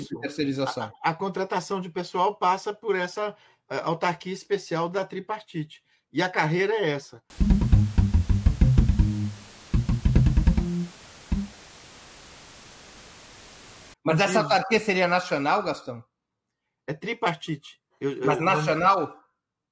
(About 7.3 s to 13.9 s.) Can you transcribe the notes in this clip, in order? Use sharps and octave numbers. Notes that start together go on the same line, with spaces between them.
G#3
G3
A#2
G#2
G2
F2
G2
D3
C3
A#2
G2
G#2
A#2
A#2
C3
C3
D3
D#3
F3
F3
G3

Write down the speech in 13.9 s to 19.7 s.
Mas essa autarquia seria nacional, Gastão? É tripartite. Eu, Mas eu, nacional?